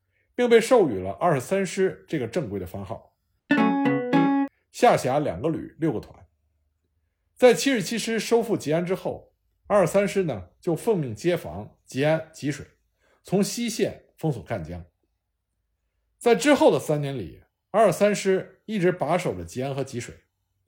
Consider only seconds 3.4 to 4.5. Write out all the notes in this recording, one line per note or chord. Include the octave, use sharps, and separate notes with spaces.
D4
F#3 A3 C#4
C#3 B3
E3 G3 C#4